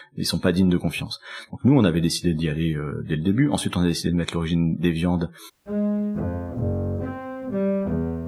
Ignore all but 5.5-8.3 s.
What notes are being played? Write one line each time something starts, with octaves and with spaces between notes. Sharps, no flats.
G#3
F2
F#1
C4
G3
E2